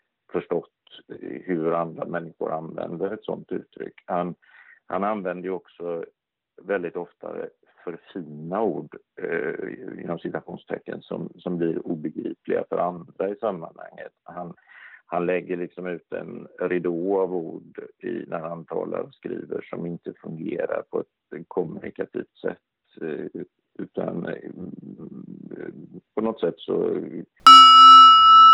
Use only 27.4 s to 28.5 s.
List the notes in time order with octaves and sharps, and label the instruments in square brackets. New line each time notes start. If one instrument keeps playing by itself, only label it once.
[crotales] E6